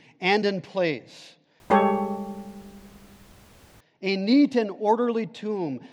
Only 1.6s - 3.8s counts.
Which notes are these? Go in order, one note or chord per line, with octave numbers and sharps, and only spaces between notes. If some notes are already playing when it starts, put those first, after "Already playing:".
G3 G#3 G4 A4 C#5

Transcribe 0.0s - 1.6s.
and in place